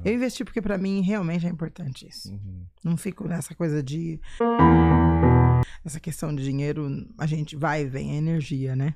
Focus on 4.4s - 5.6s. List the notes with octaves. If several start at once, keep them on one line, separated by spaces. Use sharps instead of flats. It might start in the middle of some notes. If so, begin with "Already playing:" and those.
Already playing: A#3
E2 B5
E2
B2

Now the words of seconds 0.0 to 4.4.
Eu investi porque pra mim realmente é importante isso. Uhum. Não fico nessa coisa de.